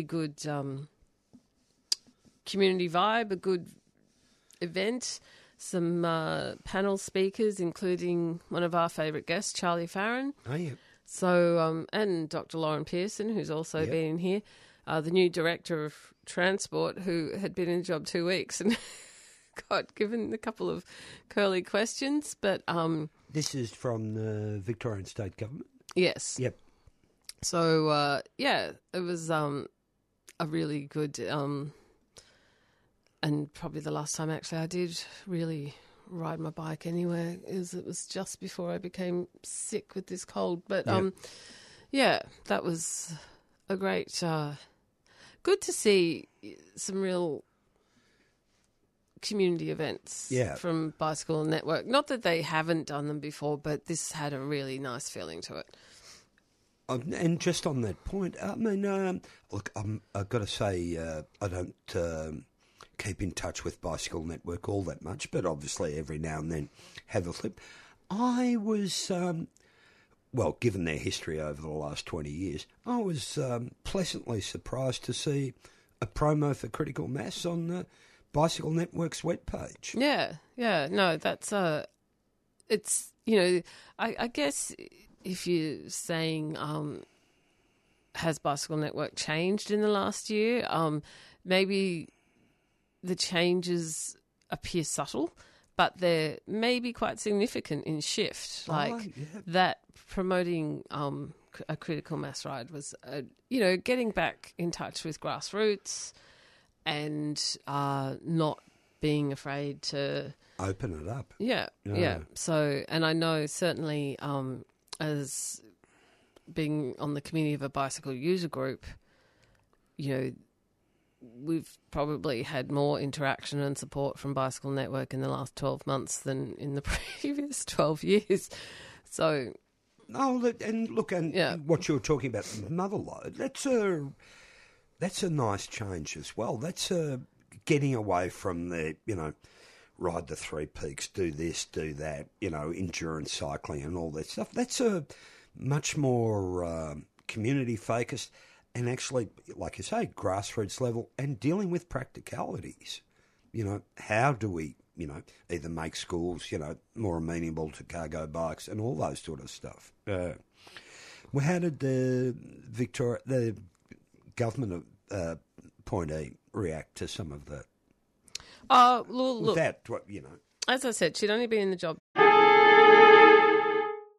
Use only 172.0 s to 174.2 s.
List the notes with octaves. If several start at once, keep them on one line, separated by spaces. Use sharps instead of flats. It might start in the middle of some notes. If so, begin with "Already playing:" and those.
G#4 A4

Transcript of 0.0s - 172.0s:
good um community vibe a good event some uh, panel speakers including one of our favorite guests Charlie Farron oh, yeah. So, um, and Dr. Lauren Pearson, who's also Yep. been here, uh, the new director of transport, who had been in the job two weeks and got given a couple of curly questions. But um, This is from the Victorian State Government. yes, Yep. So uh, yeah, it was um, a really good, um, and probably the last time actually I did really ride my bike anywhere. Is it was just before I became sick with this cold, but Yeah. um, yeah, that was a great, uh, good to see some real community events Yeah. from Bicycle Network. Not that they haven't done them before, but this had a really nice feeling to it. Um, and just on that point, I mean, um, look, I'm, I've got to say, uh, I don't um, keep in touch with Bicycle Network all that much, but obviously every now and then have a flip. I was, um, well, given their history over the last 20 years, I was um, pleasantly surprised to see a promo for Critical Mass on the Bicycle Network's webpage. Yeah, yeah, no, that's uh it's you know, I, I guess if you're saying um has Bicycle Network changed in the last year, um maybe the changes appear subtle, but they're maybe quite significant in shift. Like yeah. that promoting um a critical mass ride was uh, you know, getting back in touch with grassroots and uh not being afraid to Open it up. yeah, Yeah. yeah. So, and I know certainly um, as being on the committee of a bicycle user group, you know, we've probably had more interaction and support from Bicycle Network in the last 12 months than in the previous 12 years. So, Oh, and look, and Yeah. what you were talking about, Motherload. That's a that's a nice change as well. That's a getting away from the you know ride the three peaks, do this, do that, you know, endurance cycling and all that stuff. That's a much more um, community focused and actually, like you say, grassroots level and dealing with practicalities. You know, how do we, you know, either make schools, you know, more amenable to cargo bikes and all those sort of stuff. Uh, well, how did the Victoria, the government of uh, Point E react to some of that? uh, look, look, That, you know, as I said, she'd only been in the job